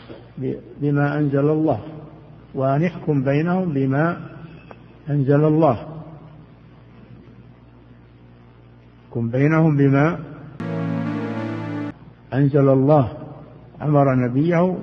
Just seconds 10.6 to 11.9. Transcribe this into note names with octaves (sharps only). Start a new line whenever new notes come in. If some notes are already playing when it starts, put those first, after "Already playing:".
Already playing: A2 E3 A#3 C#4
D4
A2 E3 D4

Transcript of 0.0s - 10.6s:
بما أنزل الله وأن يحكم بينهم بما أنزل الله. يحكم بينهم بما